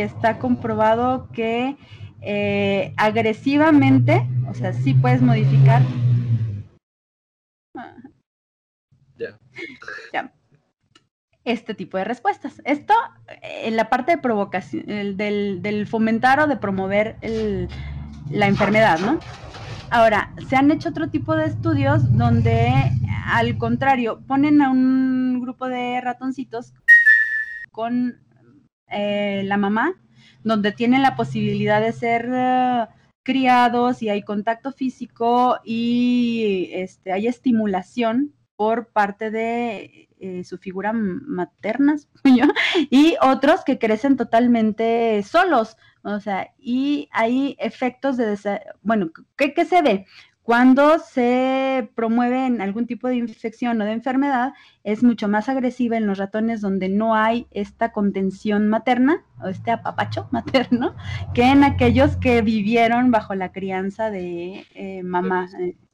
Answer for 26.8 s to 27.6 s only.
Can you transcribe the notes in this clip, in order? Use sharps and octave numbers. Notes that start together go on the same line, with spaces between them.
A#6
A6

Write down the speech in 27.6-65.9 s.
con eh, la mamá, donde tienen la posibilidad de ser eh, criados y hay contacto físico y este, hay estimulación por parte de eh, su figura materna y otros que crecen totalmente solos, o sea, y hay efectos de, bueno, ¿qué, ¿qué, se ve? Cuando se promueve algún tipo de infección o de enfermedad, es mucho más agresiva en los ratones donde no hay esta contención materna o este apapacho materno que en aquellos que vivieron bajo la crianza de eh, mamá. Eh,